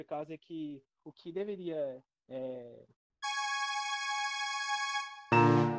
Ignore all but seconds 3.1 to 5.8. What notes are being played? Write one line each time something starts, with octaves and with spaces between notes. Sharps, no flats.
G#5 C#6 G#6
A#2 D3 A#5 E7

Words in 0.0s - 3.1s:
causa que o que deveria é,